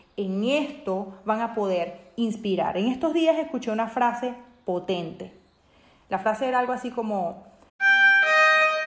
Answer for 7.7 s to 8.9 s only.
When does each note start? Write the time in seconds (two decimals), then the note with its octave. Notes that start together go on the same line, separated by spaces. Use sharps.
7.81 G5
8.25 D#5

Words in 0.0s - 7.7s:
en esto van a poder inspirar. En estos días escuché una frase potente. La frase era algo así como,